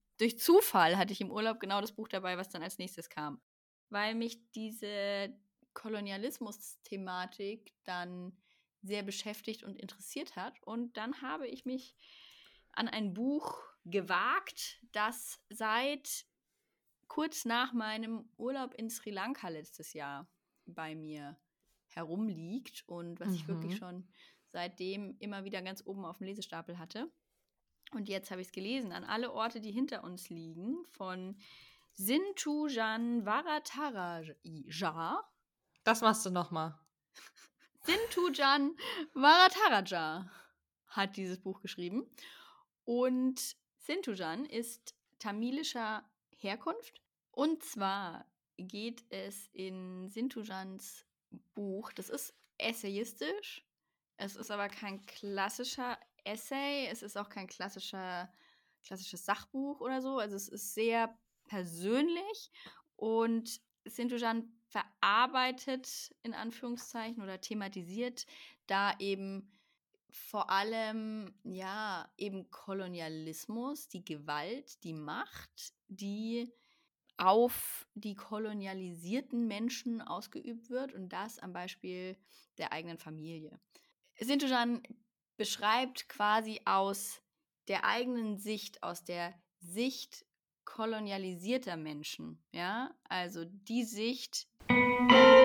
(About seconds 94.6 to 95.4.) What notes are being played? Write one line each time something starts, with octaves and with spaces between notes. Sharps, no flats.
B3
C4 A4 A#4 B5